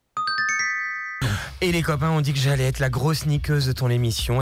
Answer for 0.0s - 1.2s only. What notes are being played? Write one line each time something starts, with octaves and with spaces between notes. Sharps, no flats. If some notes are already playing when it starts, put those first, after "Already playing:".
D#6
G6
A6
C#7
B6